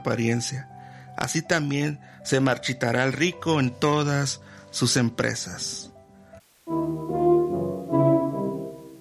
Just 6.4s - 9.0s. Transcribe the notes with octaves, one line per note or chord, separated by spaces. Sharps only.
D#2 D#3 E4
D#2 D#3 F4
F#2 C#3 E3
E2 C#3 E3 E4
C2 C3 D#3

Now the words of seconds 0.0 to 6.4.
apariencia. Así también se marchitará el rico en todas sus empresas.